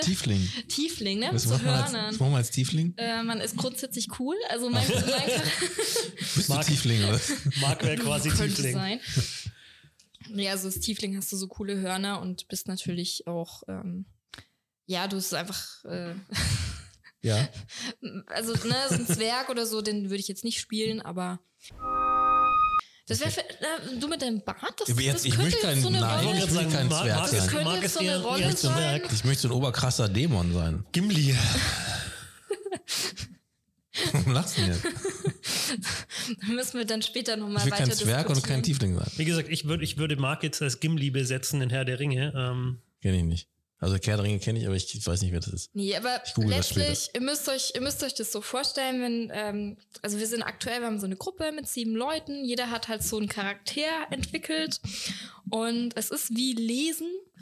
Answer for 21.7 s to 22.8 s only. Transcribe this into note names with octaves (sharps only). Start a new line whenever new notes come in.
C4 D#4 G4 D#6